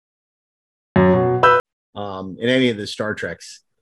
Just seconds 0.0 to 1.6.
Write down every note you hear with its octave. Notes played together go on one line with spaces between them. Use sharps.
F#2
B2
B4 E6 G6